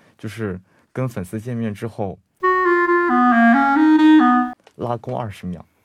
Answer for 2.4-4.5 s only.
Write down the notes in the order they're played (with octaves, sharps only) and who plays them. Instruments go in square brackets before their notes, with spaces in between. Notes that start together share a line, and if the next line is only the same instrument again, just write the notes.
[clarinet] F#4
F4
F4
B3
A#3
C#4
D#4
D#4
B3